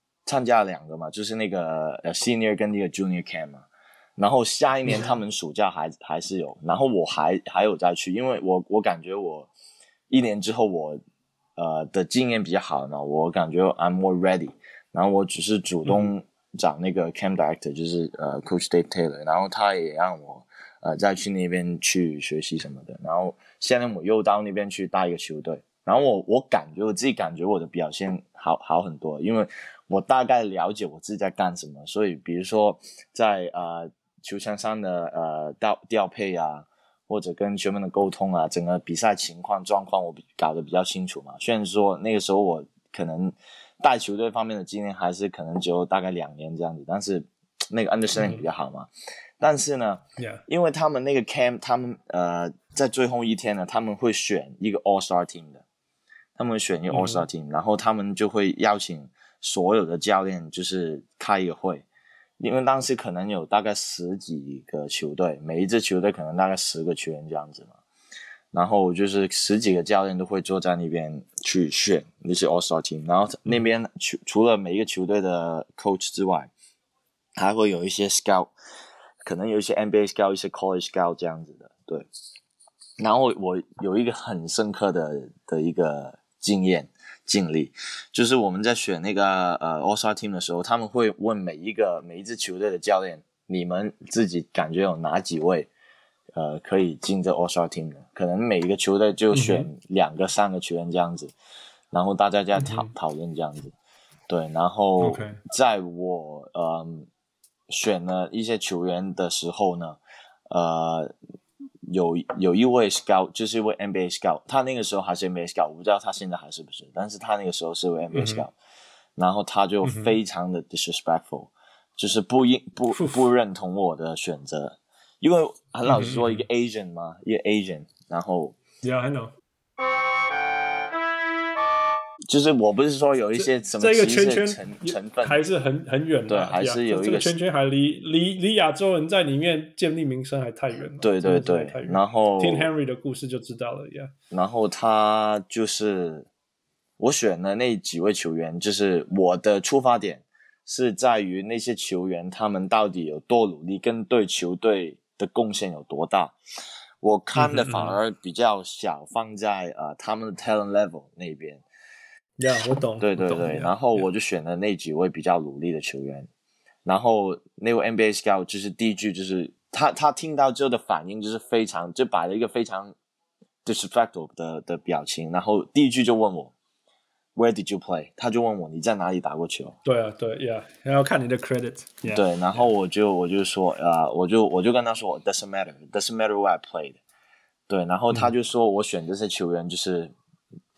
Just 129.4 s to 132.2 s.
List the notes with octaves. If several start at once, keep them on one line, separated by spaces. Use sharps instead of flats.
C4 C#6
A2 C#3 F3 F#5 G5
E4
D#5 A5 C#6 D6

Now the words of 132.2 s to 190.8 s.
就是我不是说有一些什么这个圈圈成成分还是很很远的，对，还是有一个，这个圈圈还离离离亚洲人在里面建立名声还太远了。对对对，然后听 Henry 的故事就知道了呀。Yeah. 然后他就是我选的那几位球员，就是我的出发点是在于那些球员他们到底有多努力，跟对球队的贡献有多大。我看的反而比较小，放在啊、呃、他们的 talent level 那边。呀，yeah, 我懂。对对对，然后我就选了那几位比较努力的球员。然后那位 NBA scout 就是第一句就是他他听到之后的反应就是非常就摆了一个非常 disrespectful 的的表情。然后第一句就问我 Where did you play？他就问我你在哪里打过球？对啊，对，Yeah，，然后看你的 credit。对，然后我就我就说啊，我就我就跟他说 doesn't matter，doesn't matter where I played。对，然后他就说我选这些球员就是、嗯、